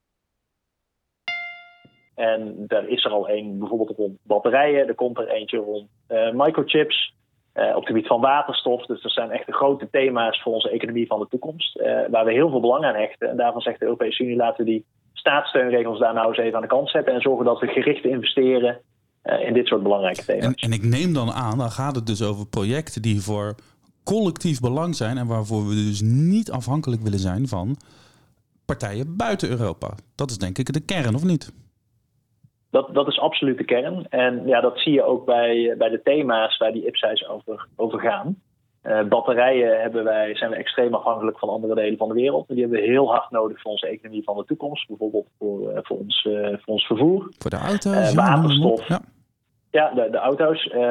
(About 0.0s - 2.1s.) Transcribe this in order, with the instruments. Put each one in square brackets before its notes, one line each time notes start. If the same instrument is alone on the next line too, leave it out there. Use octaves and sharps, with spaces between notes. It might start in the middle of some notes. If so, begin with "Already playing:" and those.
[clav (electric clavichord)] F5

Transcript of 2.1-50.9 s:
En daar is er al een bijvoorbeeld rond batterijen. Er komt er eentje rond microchips. op het gebied van waterstof. Dus dat zijn echt de grote thema's voor onze economie van de toekomst. waar we heel veel belang aan hechten. En daarvan zegt de Europese Unie laten we die staatssteunregels daar nou eens even aan de kant zetten en zorgen dat we gericht investeren uh, in dit soort belangrijke thema's. En, en, ik neem dan aan, dan gaat het dus over projecten die voor collectief belang zijn en waarvoor we dus niet afhankelijk willen zijn van partijen buiten Europa. Dat is denk ik de kern, of niet? Dat, dat is absoluut de kern. En ja, dat zie je ook bij, bij de thema's waar die IPSA's over, over gaan. Uh, batterijen hebben wij, zijn we extreem afhankelijk van andere delen van de wereld. Die hebben we heel hard nodig voor onze economie van de toekomst. Bijvoorbeeld voor, uh, voor, ons, uh, voor ons vervoer. Voor de auto's. waterstof. Ja, ja de, de auto's.